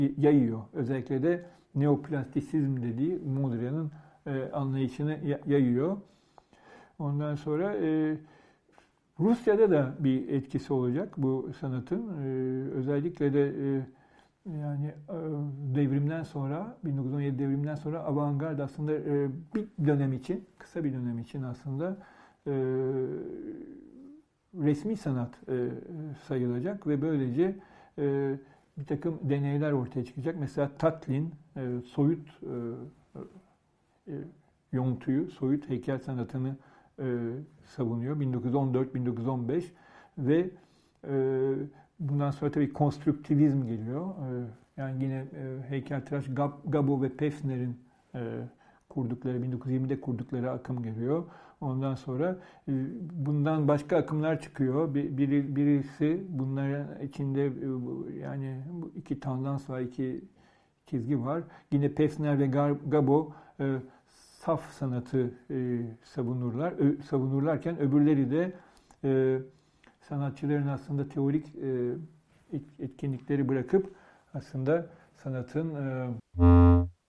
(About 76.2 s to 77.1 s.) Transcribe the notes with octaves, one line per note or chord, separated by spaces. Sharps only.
F2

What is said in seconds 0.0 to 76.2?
yayıyor. Özellikle de neoplastisizm dediği Mondrian'ın e, anlayışını yayıyor. Ondan sonra e, Rusya'da da bir etkisi olacak bu sanatın. E, özellikle de e, yani e, devrimden sonra 1917 devrimden sonra avantgard aslında e, bir dönem için, kısa bir dönem için aslında e, resmi sanat sayılacak ve böylece bir takım deneyler ortaya çıkacak. Mesela Tatlin soyut yontuyu, soyut heykel sanatını savunuyor 1914-1915 ve bundan sonra tabii konstruktivizm geliyor. E, yani yine e, heykeltıraş Gab, Gabo ve Pefner'in e, kurdukları, 1920'de kurdukları akım geliyor. Ondan sonra e, bundan başka akımlar çıkıyor. Biri, birisi bunların içinde yani iki tendans var, iki çizgi var. Yine Pefner ve Gabo saf sanatı savunurlar. Savunurlarken öbürleri de sanatçıların aslında teorik etkinlikleri bırakıp aslında sanatın